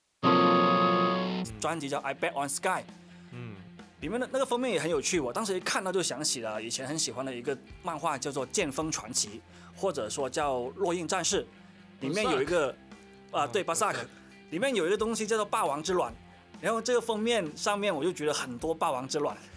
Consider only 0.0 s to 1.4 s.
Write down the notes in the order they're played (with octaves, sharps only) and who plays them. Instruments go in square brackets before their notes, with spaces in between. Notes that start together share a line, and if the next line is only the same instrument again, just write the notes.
[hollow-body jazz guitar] C3 F3 A#3 [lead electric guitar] F#3 A4 [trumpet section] F4 C#5 [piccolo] D#6